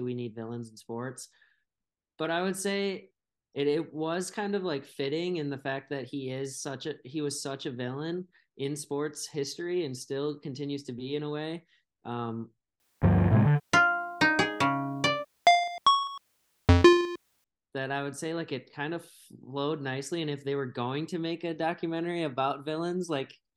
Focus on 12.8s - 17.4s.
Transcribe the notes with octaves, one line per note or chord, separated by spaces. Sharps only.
D2 G2 F3
A2 C3 G#3
D3
F4
D#4
G#4
C#3
D5
F5
C#6
F2
F4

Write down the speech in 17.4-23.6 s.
that I would say like it kind of flowed nicely and if they were going to make a documentary about villains like